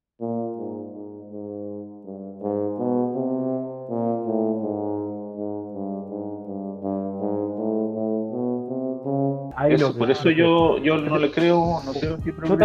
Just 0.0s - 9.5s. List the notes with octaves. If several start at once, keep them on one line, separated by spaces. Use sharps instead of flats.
A#2
G#2
G#2
G#2
G2
G#2
B2
C3
A#2
A2
G#2
G#2
G2
G#2
G2
G2
G#2
A2
A2
B2
C3
C#3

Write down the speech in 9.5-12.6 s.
Ah, Eso, lo- por eso yo, yo no le creo, no creo que Yo progrese